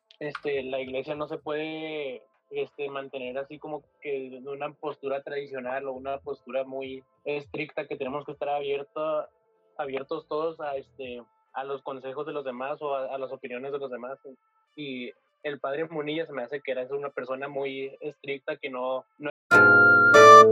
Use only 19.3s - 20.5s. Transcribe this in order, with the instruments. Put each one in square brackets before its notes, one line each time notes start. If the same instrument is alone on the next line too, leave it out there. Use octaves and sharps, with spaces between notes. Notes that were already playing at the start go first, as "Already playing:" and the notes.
[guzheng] G#2 B2 F4 [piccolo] F6
[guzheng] A2 B4 [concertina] D5 D6